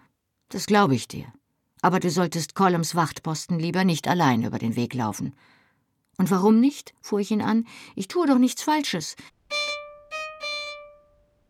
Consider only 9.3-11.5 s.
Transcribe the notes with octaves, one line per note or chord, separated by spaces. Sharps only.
D5
D#5
D5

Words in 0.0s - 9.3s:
Das glaube ich dir aber du solltest Columns Wachtposten lieber nicht allein über den Weg laufen. Und warum nicht? fuhr ich ihn an. Ich tue doch nichts Falsches.